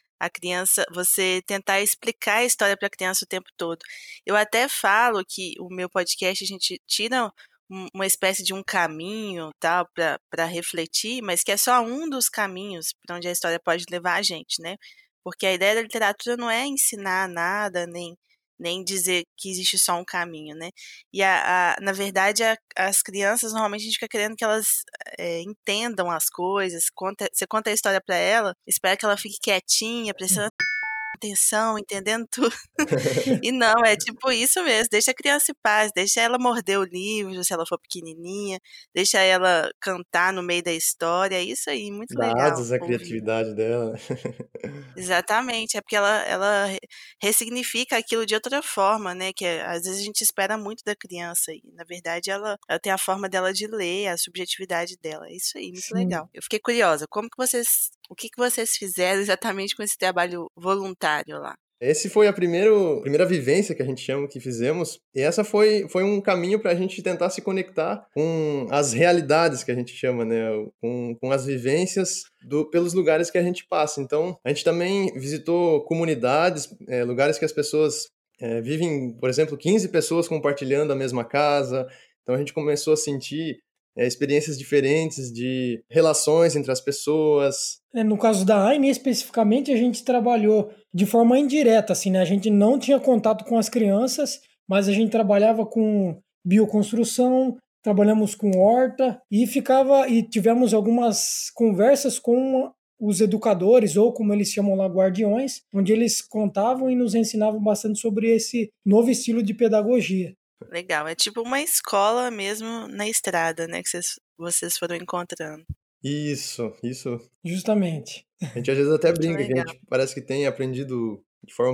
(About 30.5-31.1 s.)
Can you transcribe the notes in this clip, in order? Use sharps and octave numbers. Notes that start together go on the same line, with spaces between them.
F#6 A6 C#7
A5